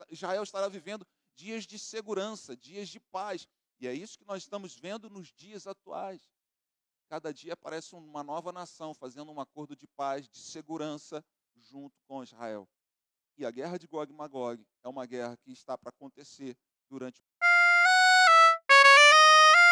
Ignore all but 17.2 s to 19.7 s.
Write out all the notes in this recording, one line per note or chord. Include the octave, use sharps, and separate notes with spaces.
F5
F#5
E5
C#5
C#5
D5
D#5
F5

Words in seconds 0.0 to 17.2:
Israel estará vivendo dias de segurança, dias de paz. E é isso que nós estamos vendo nos dias atuais. Cada dia aparece uma nova nação fazendo um acordo de paz, de segurança, junto com Israel. E a guerra de Gog e Magog é uma guerra que está para acontecer durante